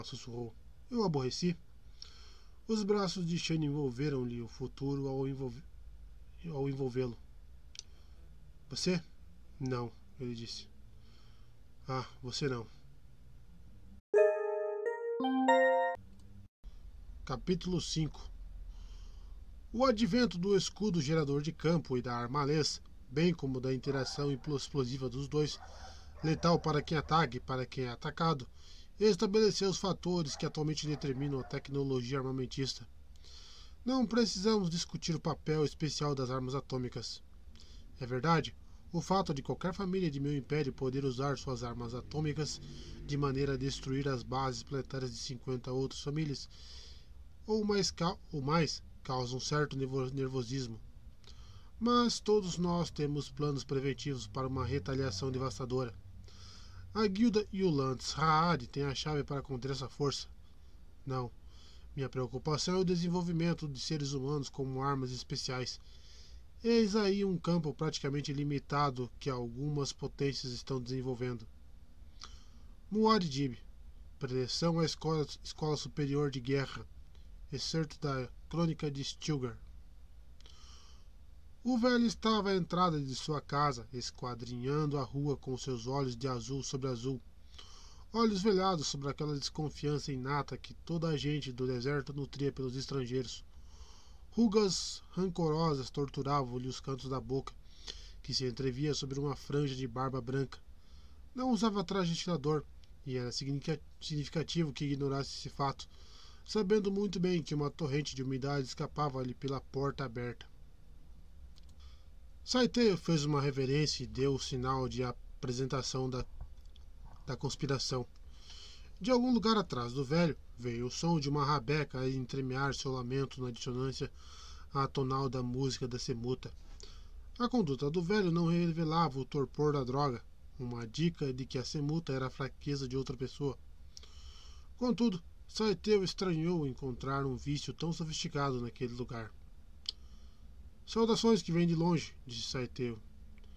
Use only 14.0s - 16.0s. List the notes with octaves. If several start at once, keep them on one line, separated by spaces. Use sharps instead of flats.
G#4 A4 D#5
A#4
C4 G5
C5 F5 A#5 A#6